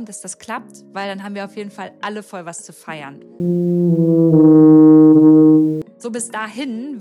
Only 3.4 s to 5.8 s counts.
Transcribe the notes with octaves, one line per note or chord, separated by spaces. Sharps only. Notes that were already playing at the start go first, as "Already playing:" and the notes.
Already playing: F3
E3
D#3
D#3